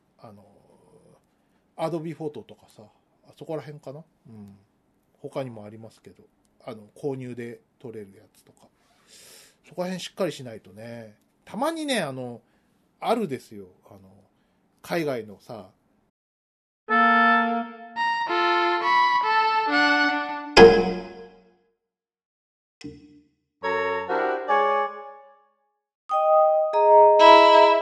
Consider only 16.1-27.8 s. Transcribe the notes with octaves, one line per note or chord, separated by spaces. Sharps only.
A#3 A4
A#5
F4 A4
B5 C#6
A4 A5
D4 F#5
D4
F#2 A#2 F#3 G#3 F5 G#5
F#2 A4 C#5 A5 A#5
D4 E4 F#4 G4 A#4 C5
G#3 C#5 D5 G#5
D#5 G5 D#6
G#4 D#5 A#5
E4